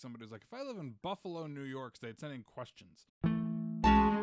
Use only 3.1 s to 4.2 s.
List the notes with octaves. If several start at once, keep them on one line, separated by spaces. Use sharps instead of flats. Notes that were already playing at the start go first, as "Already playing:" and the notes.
E3 A3
B1 G#3 C#4 F#4 A5